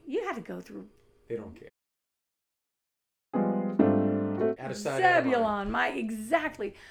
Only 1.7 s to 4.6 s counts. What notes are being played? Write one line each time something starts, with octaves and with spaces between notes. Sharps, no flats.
F3 G3 G#3 B3 G#4
G#2 G3 A3 C4 D4 F4
A3 C4 F#4